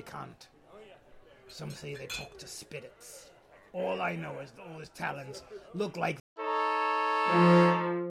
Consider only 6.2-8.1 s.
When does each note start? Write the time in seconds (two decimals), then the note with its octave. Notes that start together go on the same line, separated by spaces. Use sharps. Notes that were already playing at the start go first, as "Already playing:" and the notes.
6.39 D#4 A4 C#5
7.28 F3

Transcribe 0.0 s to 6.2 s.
can't. Some say they talk to spirits. All I know is all those talons look like